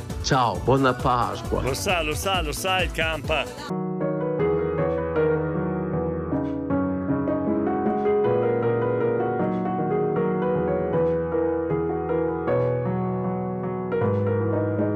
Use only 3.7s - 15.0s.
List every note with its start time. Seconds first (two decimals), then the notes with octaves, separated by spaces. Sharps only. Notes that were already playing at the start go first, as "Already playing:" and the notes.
Already playing: D#3 F#3
4.00 D#3 C#5
4.20 B4
4.39 E2 G#4
4.59 A#4
4.78 E2 C#5
4.98 B4
5.16 D#3 A#4
5.35 A#4
5.55 F#3
5.93 E2
6.32 C#3 D#4
6.70 F#2 C#4
7.08 C#3 D#4
7.28 D#4
7.47 G#3 E4
7.66 F#4
7.85 G#3 F#4
8.05 G#4
8.24 A#2 B4
8.43 A#4
8.62 A#2 A#4
8.82 B4
9.00 A#2 A#4
9.20 F#4
9.39 F#3 D#4
9.65 F#4
9.78 D#3
9.91 G#4
10.16 F#3 A#4
10.42 B4
10.55 E2
10.68 C#5
10.93 E2 B4
11.32 E3 A#4
11.70 E2 G#4
11.89 F#4
12.09 E3 A#4
12.28 B4
12.47 B2 C#5
12.86 F#3
13.24 F#3
13.63 F#3
13.92 A#4
14.01 G#2 B4
14.27 A#4
14.40 E3
14.53 D#4
14.78 G#3 D#4